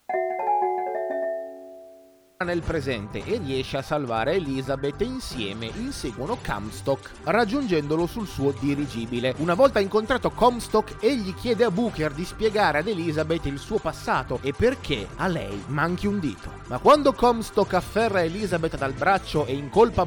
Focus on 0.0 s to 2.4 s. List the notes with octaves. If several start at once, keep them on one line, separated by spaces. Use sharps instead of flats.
F#5
F#4 E5
F#5
A4 C#5 G#5 A5
F#4 F#5
F#5
A4 C#5
E5
C#4 E5
E5